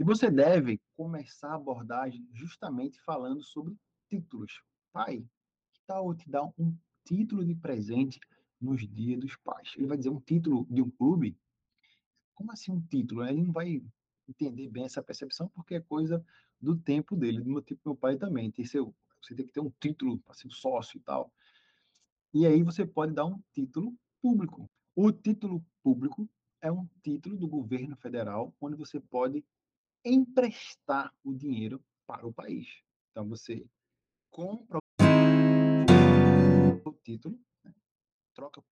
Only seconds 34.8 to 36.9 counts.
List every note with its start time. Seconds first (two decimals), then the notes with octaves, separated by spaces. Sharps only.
34.99 D#3 G#3 C4 D#4 E4
35.88 F#2 C#3 F3 G3 B3 F4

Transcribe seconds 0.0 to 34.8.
você deve começar a abordagem justamente falando sobre títulos. Pai, que tal eu te dar um título de presente nos dias dos pais? Ele vai dizer um título de um clube? Como assim um título? Ele não vai entender bem essa percepção porque é coisa do tempo dele, do meu tipo meu pai também. Tem seu, você tem que ter um título para ser sócio e tal. E aí você pode dar um título público. O título público é um título do governo federal onde você pode emprestar o dinheiro para o país. Então você compra